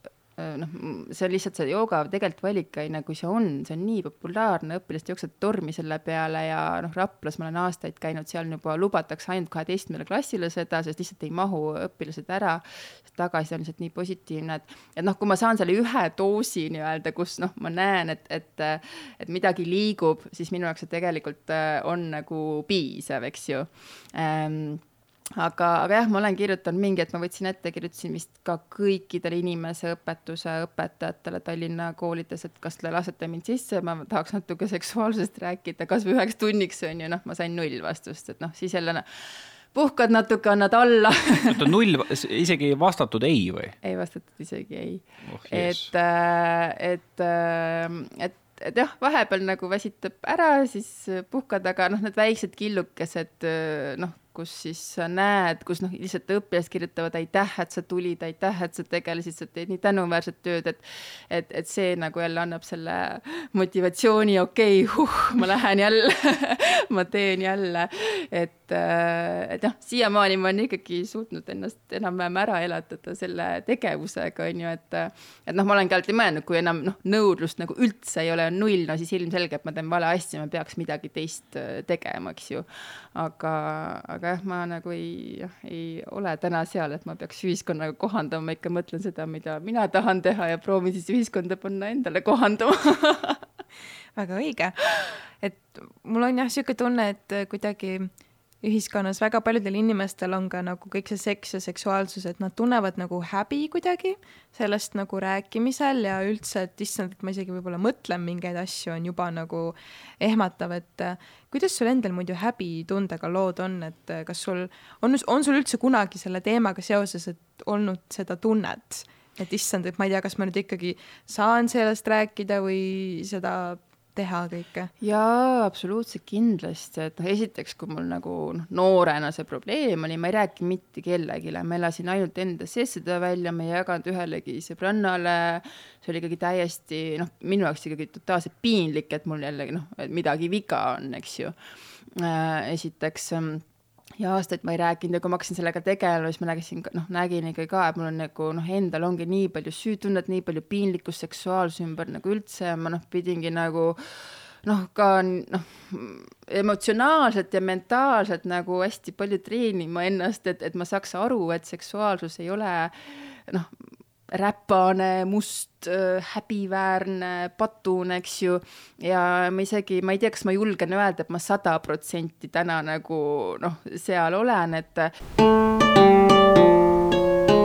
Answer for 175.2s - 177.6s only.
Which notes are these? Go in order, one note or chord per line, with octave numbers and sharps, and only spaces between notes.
A3
D5
G3
D5
F3
C#5
G#3